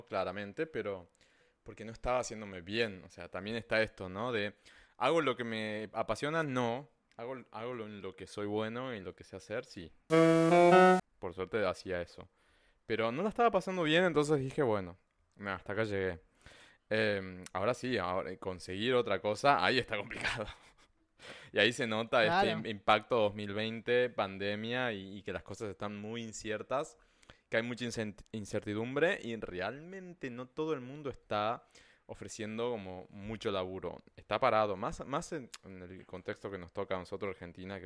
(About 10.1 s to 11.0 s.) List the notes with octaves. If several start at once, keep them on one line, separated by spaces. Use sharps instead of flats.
E3
F3
F#3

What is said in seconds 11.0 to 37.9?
Por suerte hacía eso. Pero no la estaba pasando bien, entonces dije, bueno, hasta acá llegué. Eh, ahora sí, ahora conseguir otra cosa, ahí está complicado. Y ahí se nota este Claro. im- impacto 2020, pandemia y, y que las cosas están muy inciertas, que hay mucha incertidumbre y realmente no todo el mundo está ofreciendo como mucho laburo. Está parado, más, más en, en el contexto que nos toca a nosotros Argentina, que